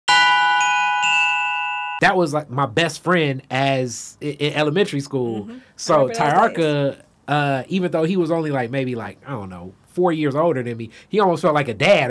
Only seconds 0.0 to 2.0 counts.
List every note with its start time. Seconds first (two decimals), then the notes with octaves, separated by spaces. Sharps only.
0.08 G#5 B5 F#6 B6 F7 G7
0.61 D#7
1.03 E7 F7